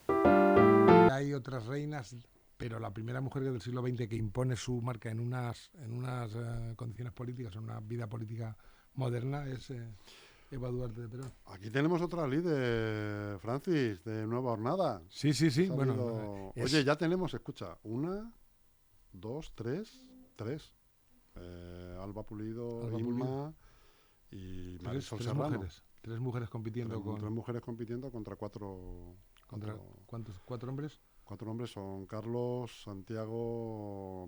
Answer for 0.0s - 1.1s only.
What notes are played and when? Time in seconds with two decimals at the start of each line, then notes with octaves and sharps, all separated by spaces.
0.09 E4 G4
0.25 G3 D4 F4
0.56 A2 E4 G4
0.88 F3 F4 A4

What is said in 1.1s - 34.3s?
hay otras reinas, pero la primera mujer del siglo XX que impone su marca en unas, en unas eh, condiciones políticas, en una vida política moderna, es eh, Eva Duarte de Perón. Aquí tenemos otra líder, Francis, de Nueva Hornada. Sí, sí, sí. Bueno, Oye, ya tenemos, escucha, una, dos, tres, tres. Eh, Alba Pulido, Alba Pulido y Marisol tres, Serrano. Mujeres, tres mujeres compitiendo con... Tres mujeres compitiendo contra cuatro... ¿Contra cuántos? ¿Cuatro hombres? Cuatro hombres son Carlos, Santiago,